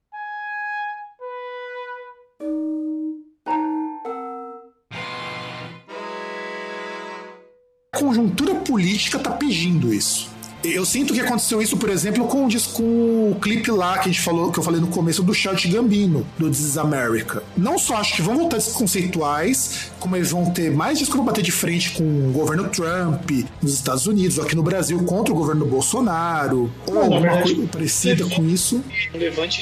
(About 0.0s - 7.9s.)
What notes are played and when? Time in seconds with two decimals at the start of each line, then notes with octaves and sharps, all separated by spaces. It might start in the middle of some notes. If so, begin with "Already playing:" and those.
0.14 G#5
1.21 B4
2.40 D#4 D5
3.46 D#4 B4 C#5 G5 A5 A#5
4.05 C4 A#4 F#5 E6
4.92 B2 F3 B4 C6
5.89 F#3 G#3 E4 B4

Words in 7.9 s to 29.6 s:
conjuntura política tá pedindo isso. Eu sinto que aconteceu isso, por exemplo, com, com o clipe lá que a gente falou, que eu falei no começo do Shout Gambino, do This is America. Não só acho que vão voltar esses conceituais, como eles vão ter mais disco pra bater de frente com o governo Trump nos Estados Unidos, ou aqui no Brasil contra o governo Bolsonaro, ou Não, alguma verdade, coisa parecida com isso. Um levante